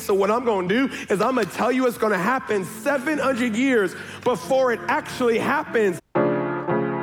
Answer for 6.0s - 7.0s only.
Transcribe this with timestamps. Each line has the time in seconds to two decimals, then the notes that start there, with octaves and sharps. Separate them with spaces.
6.15 D2 C#3 F3 D4
6.68 D2 C#3 F3